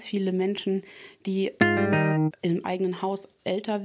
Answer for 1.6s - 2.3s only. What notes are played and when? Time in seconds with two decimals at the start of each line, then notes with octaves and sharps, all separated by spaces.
1.61 G#2 F4
1.77 G3
1.92 D#3 D#4